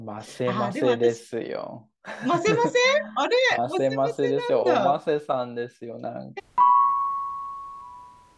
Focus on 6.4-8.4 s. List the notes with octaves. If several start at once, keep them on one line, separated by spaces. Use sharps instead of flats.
B5 C#6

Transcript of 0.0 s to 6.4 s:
ませませですよ。ませませ？あれ？ませませですよ。おませさんですよ、なんか。